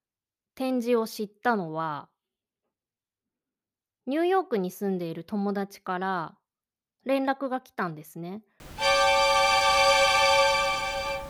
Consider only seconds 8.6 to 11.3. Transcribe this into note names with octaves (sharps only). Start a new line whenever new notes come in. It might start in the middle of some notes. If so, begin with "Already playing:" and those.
C#5 G5 A5 D6 G6 D7